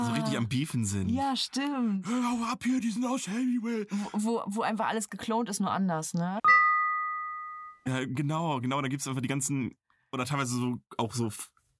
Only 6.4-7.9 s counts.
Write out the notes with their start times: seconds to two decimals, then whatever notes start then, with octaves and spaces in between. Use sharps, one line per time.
6.44 D#6 B6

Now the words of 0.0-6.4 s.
so richtig am Beefen sind. Ja, stimmt. Hör ab hier, die sind aus Shelbyville. Wo, wo einfach alles geklont ist, nur anders, ne?